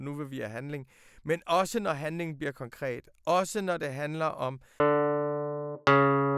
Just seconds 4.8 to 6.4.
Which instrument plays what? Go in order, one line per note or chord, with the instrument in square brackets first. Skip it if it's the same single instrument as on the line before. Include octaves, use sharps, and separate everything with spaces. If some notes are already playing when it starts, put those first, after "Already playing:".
Already playing: [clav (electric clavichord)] D3
C#3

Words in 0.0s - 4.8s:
og nu vil vi have handling. Men også når handlingen bliver konkret. Også når det handler om